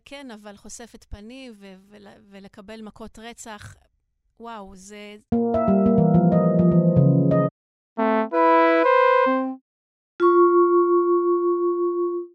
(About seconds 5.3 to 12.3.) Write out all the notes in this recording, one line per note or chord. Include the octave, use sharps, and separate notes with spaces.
A#3
E5
G3
A#3
E3
F3
D#5
F3
E3
C#3
D#5
A3 C4
E4 B4
C5
C4
F4 C#6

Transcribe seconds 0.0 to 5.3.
כן, אבל חושפת פנים ו- ול- ולקבל מכות רצח. וואו, זה